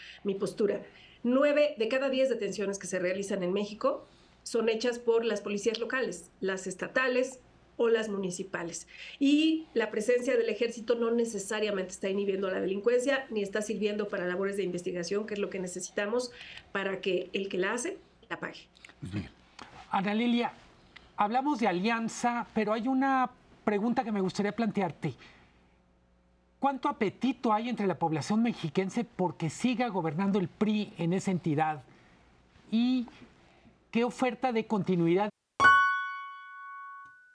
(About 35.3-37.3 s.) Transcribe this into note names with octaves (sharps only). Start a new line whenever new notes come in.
C#6 F#6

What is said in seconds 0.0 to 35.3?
mi postura. Nueve de cada diez detenciones que se realizan en México son hechas por las policías locales, las estatales, o las municipales. Y la presencia del ejército no necesariamente está inhibiendo la delincuencia ni está sirviendo para labores de investigación, que es lo que necesitamos para que el que la hace la pague. Ana Lilia, hablamos de alianza, pero hay una pregunta que me gustaría plantearte. ¿Cuánto apetito hay entre la población mexiquense porque siga gobernando el PRI en esa entidad? Y ¿qué oferta de continuidad